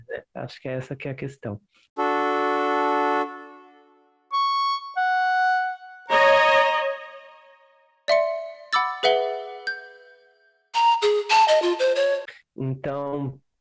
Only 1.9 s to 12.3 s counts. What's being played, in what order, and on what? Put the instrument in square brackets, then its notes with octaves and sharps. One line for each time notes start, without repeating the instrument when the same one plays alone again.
[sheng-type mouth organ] D4 F#4 A4
[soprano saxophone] C#6
F#5
[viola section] C#5 D#5 [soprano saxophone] A#5
[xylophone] D5 E5 C6 C#7
F#5 B5 D6 E6 A6
G#4 B4 E5 F#5 G7
G6
[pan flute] A#5
G#4
A5
D#5
F4
C5
C#5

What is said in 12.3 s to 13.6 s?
Então,